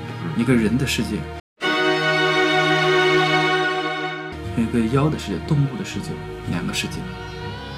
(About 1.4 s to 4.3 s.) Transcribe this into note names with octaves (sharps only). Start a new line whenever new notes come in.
D#3 D#4 F#4 F#5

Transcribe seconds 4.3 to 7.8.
和一个妖的世界，动物的世界，两个世界。